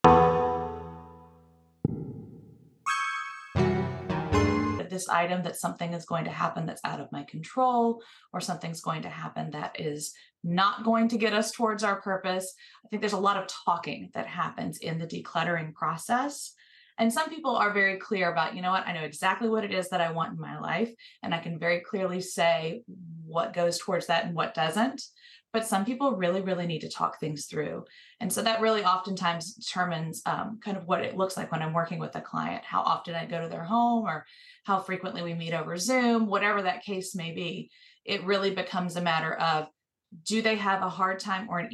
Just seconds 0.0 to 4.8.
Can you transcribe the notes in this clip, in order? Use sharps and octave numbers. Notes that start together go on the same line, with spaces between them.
E2 B3 A4
C#6 D#6 E6 G6 G#6 C#7
F#2 C3 E3 G3 F#4
F#2 D#3 E3
E2 G2 A3 D4 G#4 C6